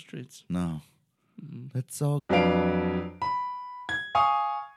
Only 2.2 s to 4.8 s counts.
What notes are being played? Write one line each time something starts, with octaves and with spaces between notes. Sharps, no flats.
F2 F#3 D4 B4 F5 D7
B5
G#6
F5 G#5 C#6 D#6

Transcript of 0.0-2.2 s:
treats. No. Let's all